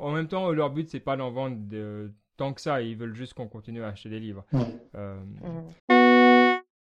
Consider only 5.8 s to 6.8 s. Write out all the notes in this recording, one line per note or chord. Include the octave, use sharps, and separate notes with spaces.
B3 F#4